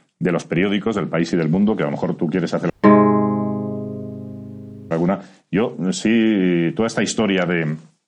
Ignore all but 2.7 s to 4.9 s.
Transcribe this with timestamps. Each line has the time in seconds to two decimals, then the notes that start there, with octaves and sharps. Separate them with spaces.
2.83 G#2 C3 G#3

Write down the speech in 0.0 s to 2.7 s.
de los periódicos del país y del mundo, que a lo mejor tú quieres hacer